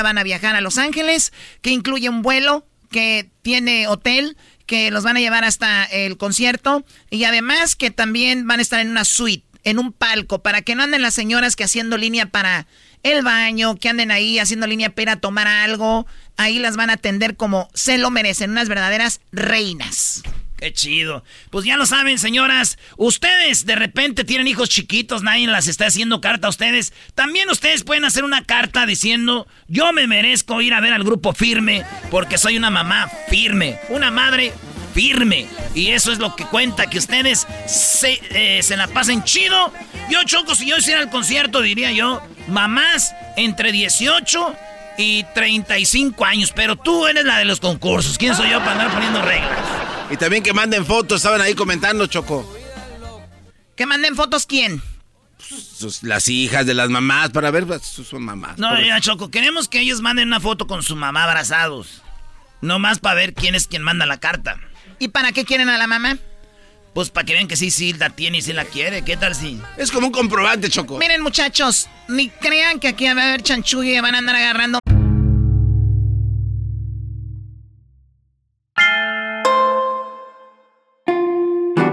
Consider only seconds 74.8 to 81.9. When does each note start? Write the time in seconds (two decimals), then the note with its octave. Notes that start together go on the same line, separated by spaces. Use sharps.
74.87 C2 G#2
78.78 A3 G#5 F6 A6 C7 G7
79.45 C5
81.08 F4
81.77 E3 G3 B3 D4 F#4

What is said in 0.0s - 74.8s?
van a viajar a Los Ángeles, que incluye un vuelo, que tiene hotel, que los van a llevar hasta el concierto y además que también van a estar en una suite, en un palco, para que no anden las señoras que haciendo línea para el baño, que anden ahí haciendo línea para tomar algo. Ahí las van a atender como se lo merecen, unas verdaderas reinas. Qué chido. Pues ya lo saben, señoras. Ustedes de repente tienen hijos chiquitos, nadie las está haciendo carta a ustedes. También ustedes pueden hacer una carta diciendo, yo me merezco ir a ver al grupo firme porque soy una mamá firme, una madre firme. Y eso es lo que cuenta, que ustedes se, eh, se la pasen chido. Yo, Choco, si yo hiciera el concierto, diría yo, mamás entre 18 y 35 años. Pero tú eres la de los concursos. ¿Quién soy yo para andar poniendo reglas? Y también que manden fotos, estaban ahí comentando, Choco. ¿Que manden fotos quién? Sus- las hijas de las mamás, para ver pues, sus sus mamás. No, ya, Choco, queremos que ellos manden una foto con su mamá abrazados. No más para ver quién es quien manda la carta. ¿Y para qué quieren a la mamá? Pues para que vean que sí, sí la tiene y sí la quiere. ¿Qué tal si? Es como un comprobante, Choco. Miren, muchachos, ni crean que aquí va a haber chanchullo y van a andar agarrando